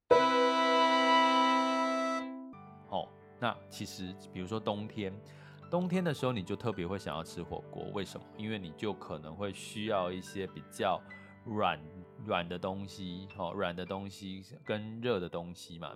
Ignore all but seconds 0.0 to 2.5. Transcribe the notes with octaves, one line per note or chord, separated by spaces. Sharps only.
C4 E4 B4 E5 B5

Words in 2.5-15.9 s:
哦，那其实比如说冬天，冬天的时候你就特别会想要吃火锅，为什么？因为你就可能会需要一些比较。软软的东西，哦，软的东西跟热的东西嘛。